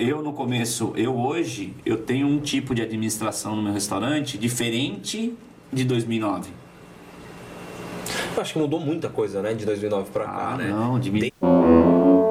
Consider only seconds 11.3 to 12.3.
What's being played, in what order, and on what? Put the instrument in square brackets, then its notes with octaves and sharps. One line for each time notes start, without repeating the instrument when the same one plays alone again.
[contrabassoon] F2 [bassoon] F#3
[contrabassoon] E2 [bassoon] G#3
[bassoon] G#3
[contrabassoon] F2 [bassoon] A3
[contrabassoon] F#2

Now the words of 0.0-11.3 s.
eu no começo, eu hoje, eu tenho um tipo de administração no meu restaurante diferente de 2009. Eu acho que mudou muita coisa, né? De 2009 pra cá, Ah, né? não, diminuiu.